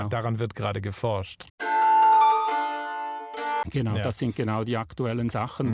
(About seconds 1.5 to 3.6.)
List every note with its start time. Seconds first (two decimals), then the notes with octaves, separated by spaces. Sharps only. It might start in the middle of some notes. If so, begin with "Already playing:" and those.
1.60 A3 D4 F4 A4 G6
1.82 F6
2.02 F6
2.13 D#6
2.21 D6
2.30 D#6
2.47 D4 F4 A4
3.34 A#3 D4 A4